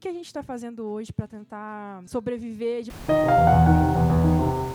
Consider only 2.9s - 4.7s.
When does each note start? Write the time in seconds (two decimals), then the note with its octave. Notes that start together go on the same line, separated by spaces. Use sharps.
3.08 D#3 D#5
3.23 C3
3.28 F5
3.38 E2
3.47 F#5
3.52 E2
3.66 D#3 F#5
3.81 C3
3.96 E2
4.10 E2
4.24 D#3
4.39 C3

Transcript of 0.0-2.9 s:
que a gente está fazendo hoje para tentar sobreviver de